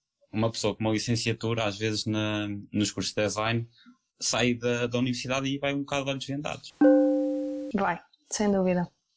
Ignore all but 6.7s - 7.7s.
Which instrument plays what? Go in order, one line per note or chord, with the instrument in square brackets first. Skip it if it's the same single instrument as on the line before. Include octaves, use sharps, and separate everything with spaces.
[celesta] D4 C5